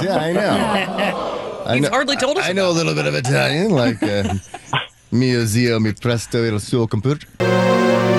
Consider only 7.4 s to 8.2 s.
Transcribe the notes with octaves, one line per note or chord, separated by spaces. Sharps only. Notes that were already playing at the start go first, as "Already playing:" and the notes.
Already playing: A#2 F#3 C5
D5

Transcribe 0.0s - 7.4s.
Yeah, I know. I He's know- hardly told us I, I know a little bit of Italian, like uh, mio zio mi presto il suo computer.